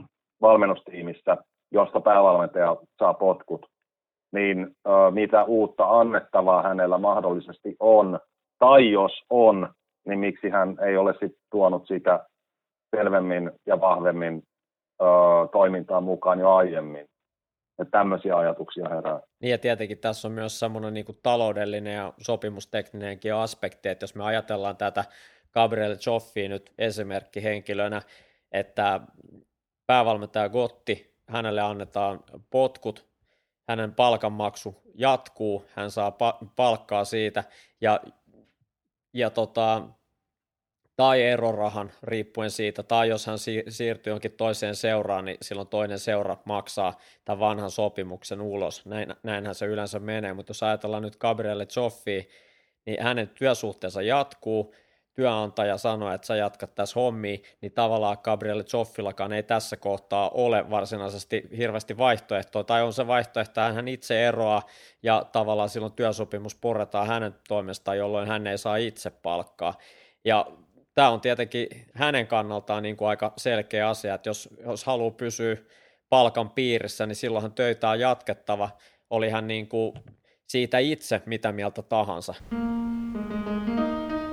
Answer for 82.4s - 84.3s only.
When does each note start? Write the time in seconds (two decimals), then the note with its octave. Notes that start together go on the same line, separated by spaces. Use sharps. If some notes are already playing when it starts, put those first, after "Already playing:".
82.51 A#3
83.15 G#3
83.30 G#3
83.46 G#3
83.67 A#3
83.77 D#4
84.09 D#4